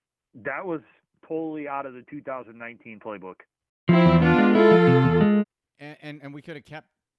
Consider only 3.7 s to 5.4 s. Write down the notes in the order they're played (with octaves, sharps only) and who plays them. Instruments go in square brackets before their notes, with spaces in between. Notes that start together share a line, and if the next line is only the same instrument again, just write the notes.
[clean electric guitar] F3 [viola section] C4 E4
[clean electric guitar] E2
[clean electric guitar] B3 [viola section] D4 F4
[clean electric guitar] G#3
[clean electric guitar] E4 [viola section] F4 A4
[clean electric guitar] F3
C3
E2
G#3